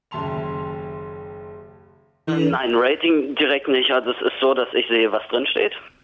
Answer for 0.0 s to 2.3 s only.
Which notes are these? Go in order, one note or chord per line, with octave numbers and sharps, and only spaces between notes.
F#1 D#2 E5 A5 C6 F7